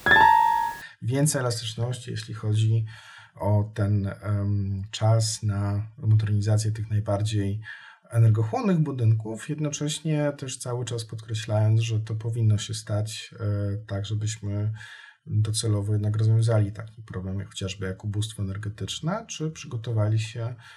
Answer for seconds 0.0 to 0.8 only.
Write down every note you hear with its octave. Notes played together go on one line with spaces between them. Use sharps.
A5 A#5 G#6 A6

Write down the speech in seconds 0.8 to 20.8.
więcej elastyczności, jeśli chodzi o ten czas na modernizację tych najbardziej energochłonnych budynków, jednocześnie też cały czas podkreślając, że to powinno się stać e, tak, żebyśmy docelowo jednak rozwiązali taki problem, jak chociażby jak ubóstwo energetyczne, czy przygotowali się